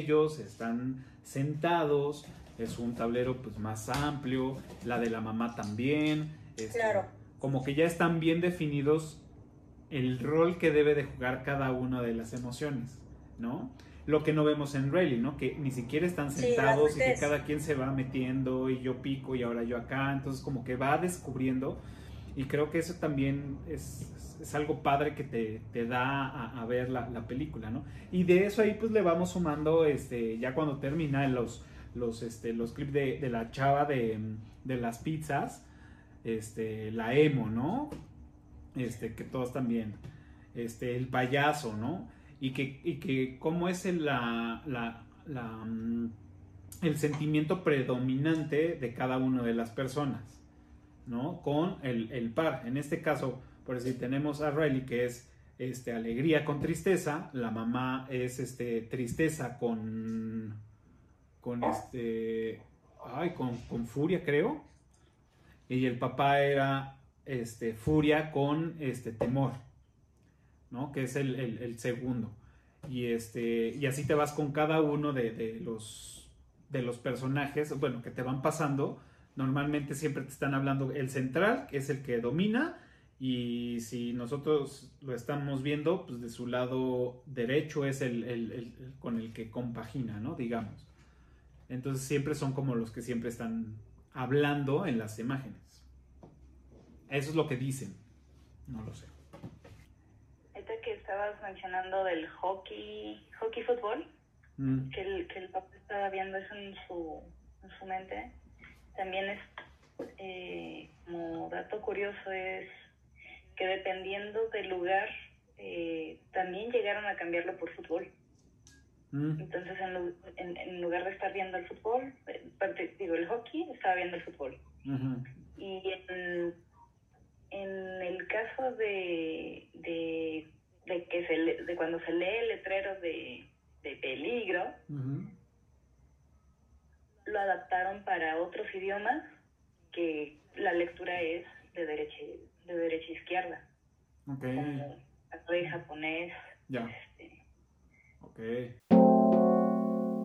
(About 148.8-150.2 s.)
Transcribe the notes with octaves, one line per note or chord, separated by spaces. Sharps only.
F#3 A3 C4
F#4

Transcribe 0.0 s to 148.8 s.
ellos, están sentados, es un tablero pues más amplio, la de la mamá también, este, Claro. como que ya están bien definidos el rol que debe de jugar cada una de las emociones, ¿no? Lo que no vemos en Rayleigh, ¿no? Que ni siquiera están Sí, sentados y que cada quien se va metiendo y yo pico y ahora yo acá, entonces como que va descubriendo y creo que eso también es, es algo padre que te, te da a, a ver la, la película, ¿no? Y de eso ahí pues le vamos sumando, este, ya cuando termina los, los, este, los clips de, de la chava de, de las pizzas, este, la emo, ¿no? Este, que todos también, este, el payaso, ¿no? Y que, y que cómo es el, la, la, la, mm, el sentimiento predominante de cada una de las personas, ¿no? Con el, el par. En este caso, por decir, tenemos a Riley que es este, alegría con tristeza, la mamá es este, tristeza con, con este, ay, con, con furia creo, y el papá era este, furia con este, temor, ¿no? Que es el, el- segundo. Y, este, y así te vas con cada uno de, de los, de los personajes, bueno, que te van pasando. Normalmente siempre te están hablando el central, que es el que domina, y si nosotros lo estamos viendo, pues de su lado derecho es el- el con el que compagina, ¿no? Digamos. Entonces siempre son como los que siempre están hablando en las imágenes. Eso es lo que dicen. No lo sé. Estabas mencionando del hockey, hockey fútbol, Mm, que el, que el papá estaba viendo eso en su, en su mente, también es, eh, como dato curioso, es que dependiendo del lugar, eh, también llegaron a cambiarlo por fútbol. mm, Entonces, en, en- en lugar de estar viendo el fútbol, eh, digo, el hockey, estaba viendo el fútbol. Y en, en el caso de, de, de que se le- de cuando se lee letreros de, de peligro, lo adaptaron para otros idiomas que la lectura es de derecha, de derecha a izquierda, Ok. como de japonés. Ya. Ok.